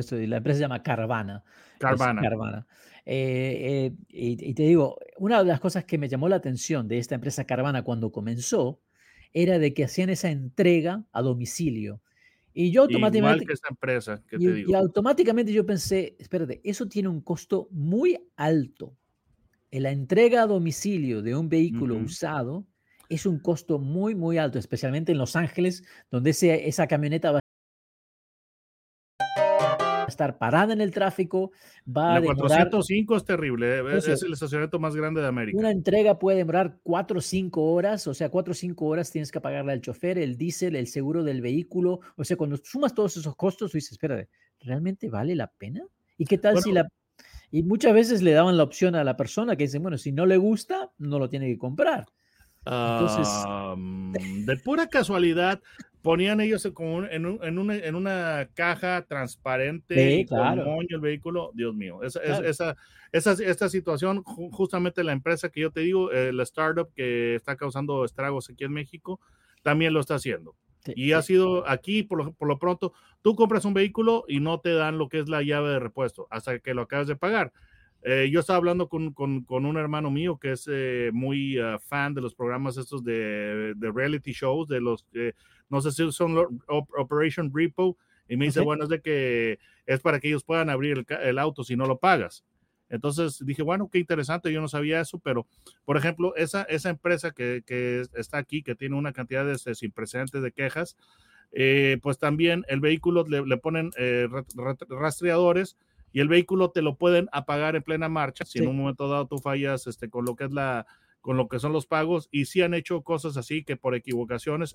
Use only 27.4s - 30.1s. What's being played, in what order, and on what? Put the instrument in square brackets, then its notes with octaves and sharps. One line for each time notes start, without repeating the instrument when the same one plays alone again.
[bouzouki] G5
G3 D#4
C3 D#3 C#4 D5
F3 G4 G#4 E5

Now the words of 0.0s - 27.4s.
Esto, y la empresa se llama Carvana. Carvana. Eh, y, y te digo, una de las cosas que me llamó la atención de esta empresa Carvana cuando comenzó era de que hacían esa entrega a domicilio. Y yo automáticamente... que empresa, y, automáticamente yo pensé, espérate, eso tiene un costo muy alto. La entrega a domicilio de un vehículo usado es un costo muy, muy alto, especialmente en Los Ángeles, donde esa camioneta va a